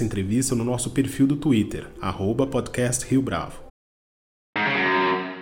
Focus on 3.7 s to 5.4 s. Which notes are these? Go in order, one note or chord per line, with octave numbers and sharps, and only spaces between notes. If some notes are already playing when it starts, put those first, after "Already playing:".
G#2
C#3
F#2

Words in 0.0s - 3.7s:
entrevista no nosso perfil do Twitter, arroba podcast Rio Bravo,